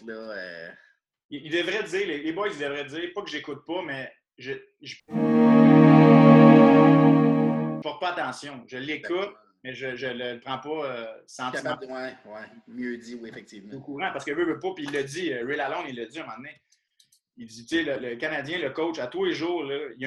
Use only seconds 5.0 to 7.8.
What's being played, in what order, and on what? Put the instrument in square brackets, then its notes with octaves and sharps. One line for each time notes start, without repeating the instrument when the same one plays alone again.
[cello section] D#3 A#3 C#4